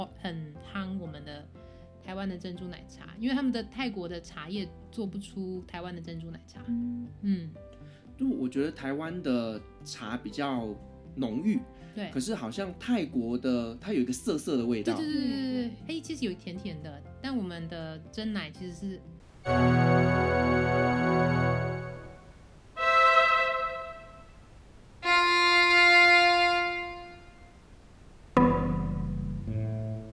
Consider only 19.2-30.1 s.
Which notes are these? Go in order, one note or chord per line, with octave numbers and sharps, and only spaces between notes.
E2 B2 C#5 F#5 C#7
C5 E5
F4 F5
F#1 E3 G3 B3
A2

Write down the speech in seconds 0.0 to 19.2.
很夯我们的台湾的珍珠奶茶，因为他们的泰国的茶叶做不出台湾的珍珠奶茶。嗯嗯，就我觉得台湾的茶比较浓郁。对，可是好像泰国的它有一个涩涩的味道，对对对对对，哎，其实有甜甜的，但我们的真奶其实是